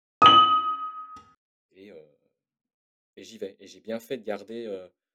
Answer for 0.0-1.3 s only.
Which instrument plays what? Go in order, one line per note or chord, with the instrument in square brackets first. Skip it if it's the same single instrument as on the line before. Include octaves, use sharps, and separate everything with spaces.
[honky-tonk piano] D#6 F#7